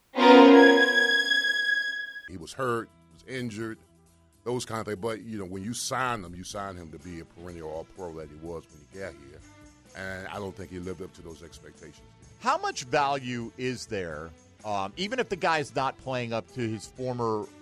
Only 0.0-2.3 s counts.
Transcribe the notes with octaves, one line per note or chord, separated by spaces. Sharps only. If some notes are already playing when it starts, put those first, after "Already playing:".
B3 C#4 F4 A#4 C5 A#5
G#6